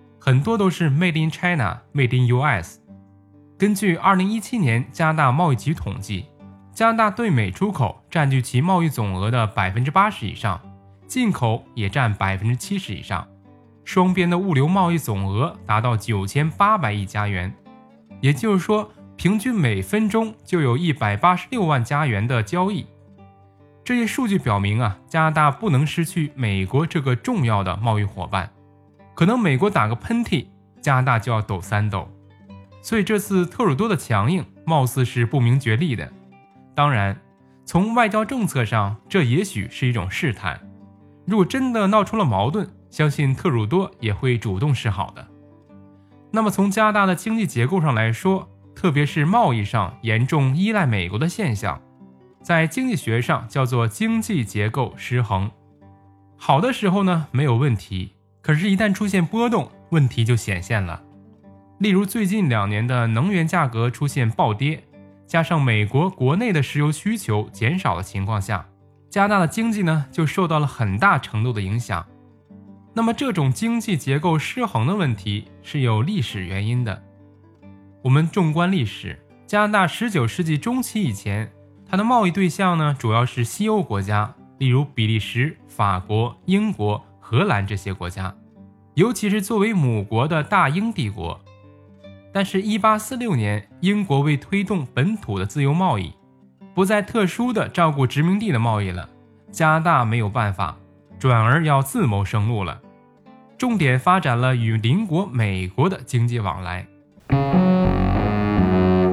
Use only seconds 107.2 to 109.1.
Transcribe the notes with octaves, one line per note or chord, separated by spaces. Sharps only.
C#3
F#3
F#1
G#2
F#2